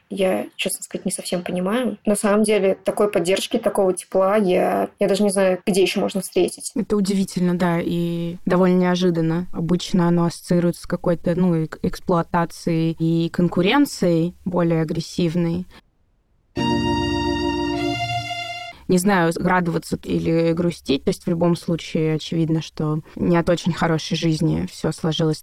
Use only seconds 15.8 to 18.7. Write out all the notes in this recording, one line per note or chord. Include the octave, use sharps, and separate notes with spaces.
C2 F2 A#2 D4 F4 A#5
F5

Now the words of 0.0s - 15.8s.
Я, честно сказать, не совсем понимаю. На самом деле, такой поддержки, такого тепла я, я даже не знаю, где еще можно встретить. Это удивительно, да, и довольно неожиданно. Обычно оно ассоциируется с какой-то, ну, эксплуатацией и конкуренцией более агрессивной.